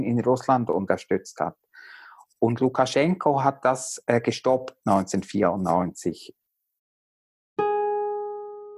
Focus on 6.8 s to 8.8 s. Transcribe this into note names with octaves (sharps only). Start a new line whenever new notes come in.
G#4